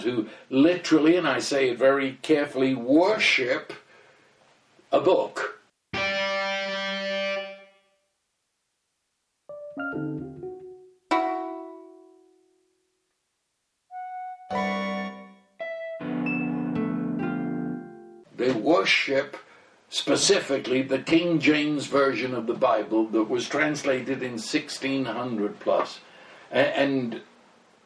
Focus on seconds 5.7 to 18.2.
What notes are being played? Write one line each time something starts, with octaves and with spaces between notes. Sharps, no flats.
G4 D5
D5
C#4 D#5 F5 F6
D3 C4 D#4 F4 G4 A4
F4 G4
F#4
E4 F#4
F#5
C2 G2 C3 A#4 D5 F#5 B5 C#6
E5
F2 D3 B3
E7
A3
F4 G4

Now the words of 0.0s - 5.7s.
who literally, and I say it very carefully, worship a book.